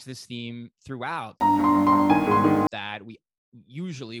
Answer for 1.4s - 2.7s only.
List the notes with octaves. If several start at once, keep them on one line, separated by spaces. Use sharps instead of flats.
G2 A#5
G2
C6
G2
C6
G2
D#3 G#5
G#2
C6
D#3